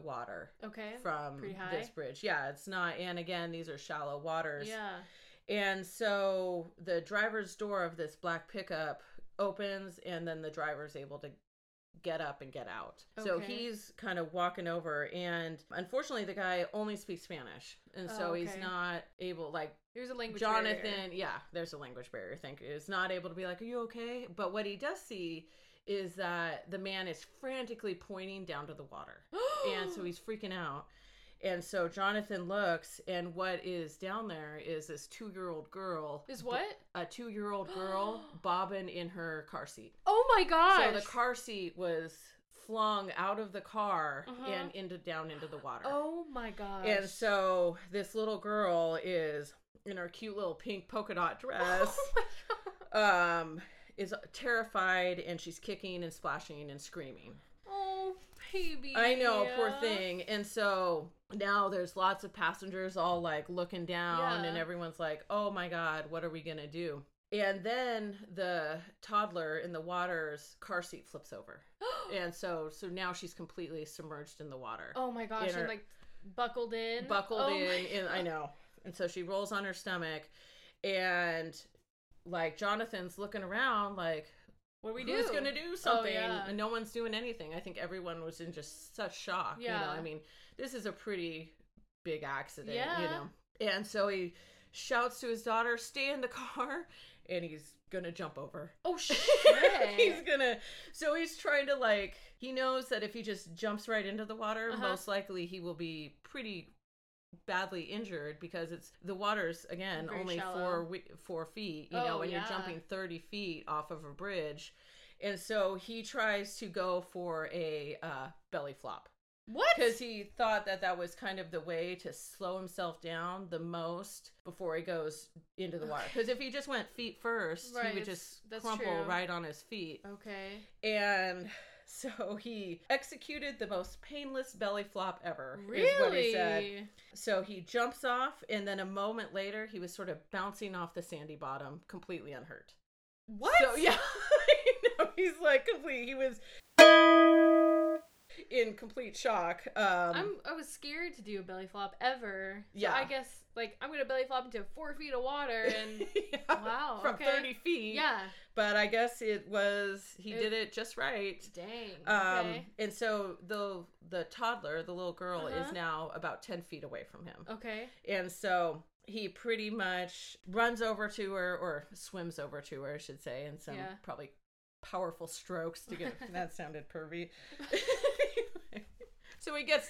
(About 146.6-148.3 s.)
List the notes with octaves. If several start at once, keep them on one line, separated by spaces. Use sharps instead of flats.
E4 D#5